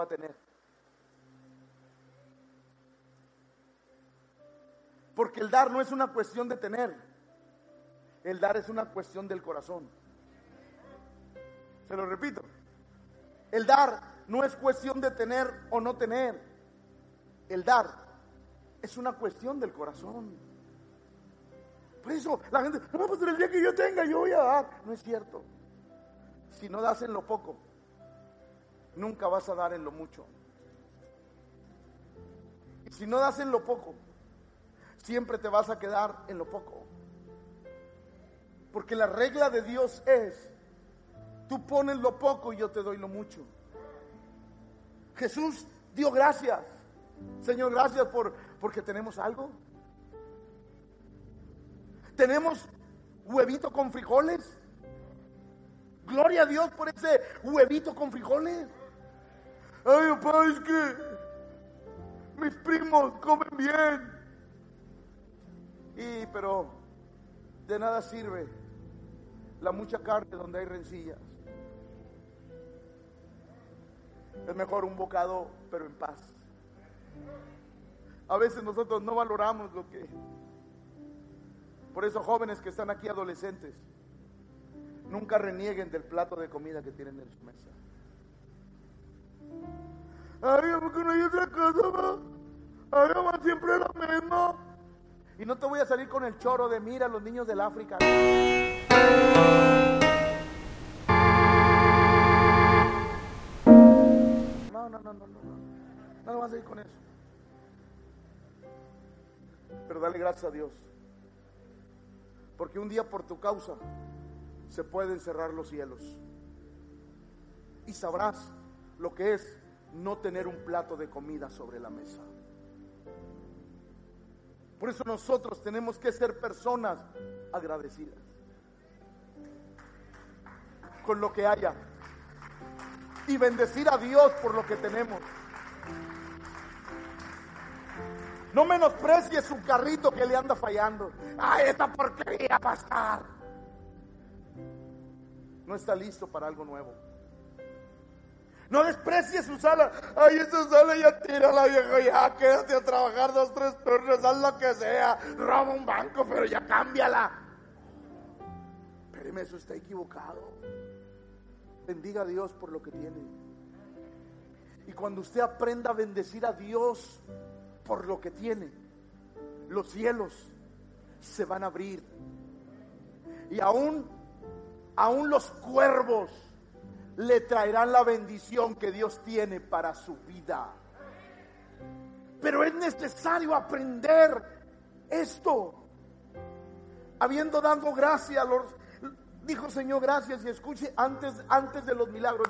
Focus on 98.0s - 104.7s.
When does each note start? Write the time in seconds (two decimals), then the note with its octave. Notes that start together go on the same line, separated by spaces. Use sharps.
98.01 B2 D#4 F#4
98.91 D3 B3 C4 F4
99.35 E3
100.01 D#4
101.09 F2 A2 G#4 A5 C6 D6
103.66 A#3 C4 D#4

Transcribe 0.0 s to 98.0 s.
a tener. Porque el dar no es una cuestión de tener, el dar es una cuestión del corazón. Se lo repito, el dar no es cuestión de tener o no tener, el dar es una cuestión del corazón. Por eso la gente, no, pues el día que yo tenga yo voy a dar. No es cierto. Si no das en lo poco, nunca vas a dar en lo mucho. Y si no das en lo poco, siempre te vas a quedar en lo poco. Porque la regla de Dios es, tú pones lo poco y yo te doy lo mucho. Jesús dio gracias. Señor, gracias por porque tenemos algo. Tenemos huevito con frijoles. Gloria a Dios por ese huevito con frijoles. Ay, papá, es que mis primos comen bien. Y, pero de nada sirve la mucha carne donde hay rencillas. Es mejor un bocado, pero en paz. A veces nosotros no valoramos lo que... Por eso jóvenes que están aquí adolescentes, nunca renieguen del plato de comida que tienen en su mesa. Ay, porque no hay otra cosa, Ay, mamá, siempre la misma. Y no te voy a salir con el choro de mira los niños del África.